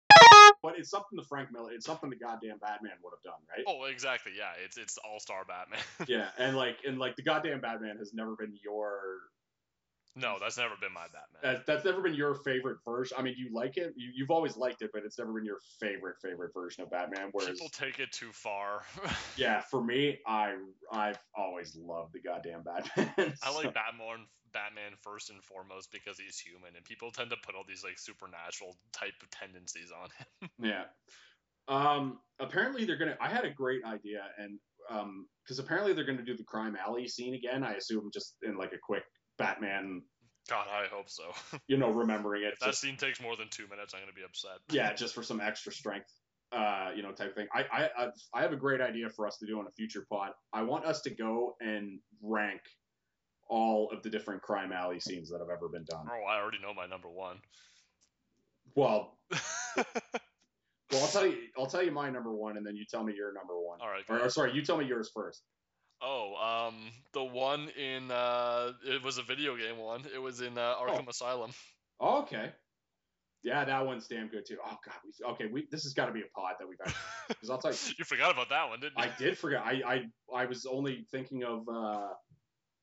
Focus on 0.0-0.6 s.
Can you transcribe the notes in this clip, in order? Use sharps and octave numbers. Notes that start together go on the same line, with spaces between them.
G#5
E5
A#4
A#5
G#4